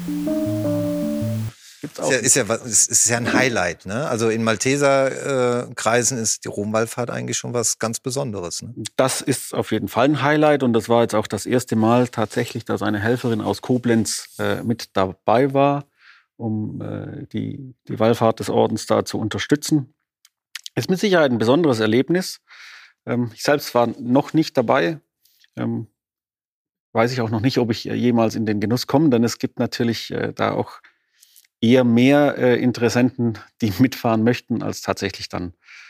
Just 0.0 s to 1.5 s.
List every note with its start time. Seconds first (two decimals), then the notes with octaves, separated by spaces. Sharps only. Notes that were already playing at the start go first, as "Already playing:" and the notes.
Already playing: F3
0.08 D4
0.26 A3 D#4 D#5
0.46 A2
0.64 F3 D4 D5
0.83 D4
1.03 A3
1.22 A2